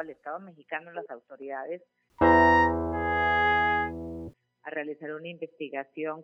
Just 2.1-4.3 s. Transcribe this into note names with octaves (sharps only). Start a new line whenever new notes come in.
E2 E3 C5 A#5
G#4